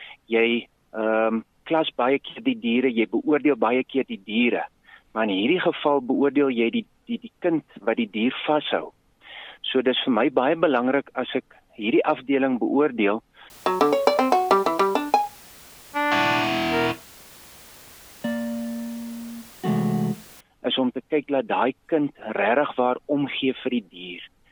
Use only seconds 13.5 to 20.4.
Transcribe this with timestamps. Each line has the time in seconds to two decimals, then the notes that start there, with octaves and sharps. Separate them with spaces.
13.66 F#3
13.81 D3
13.93 C#5
14.07 D5
14.19 C4
14.32 F#4
14.51 G3
14.66 E3
14.79 G3
14.95 D4
15.14 G#5
15.95 D4
16.12 E4 F#4
16.72 A#4
18.24 A#3 D5
19.64 C3 E3 G#3 A3 F#4